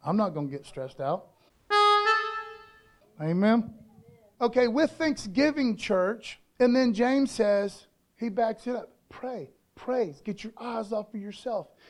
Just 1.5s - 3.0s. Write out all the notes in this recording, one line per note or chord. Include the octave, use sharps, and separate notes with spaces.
G#4
A4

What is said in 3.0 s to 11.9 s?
Amen. Okay, with Thanksgiving, church, and then James says, he backs it up. Pray, praise, get your eyes off of yourself.